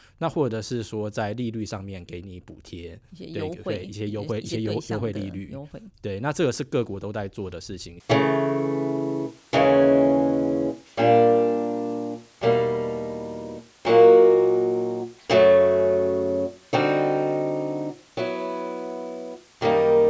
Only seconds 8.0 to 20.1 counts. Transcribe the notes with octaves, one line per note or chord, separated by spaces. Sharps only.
C#3 E3 A3
D#2 C#3 E3 G#3 C#4
A#2 G3 A#3 D4
E2 B2 G3 A#3 D#4
A#2 F#3 A#3 D#4 F#4
F#2 C#3 F#3 A3
D3 G3 C4 D#4 F#4
F#3 B3 E4
F#2 D#3 G3 A#3 D#4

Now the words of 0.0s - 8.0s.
那或者是说在利率上面给你补贴，对对，一些优惠，一些优优惠利率，优惠，对，那这个是各国都在做的事情。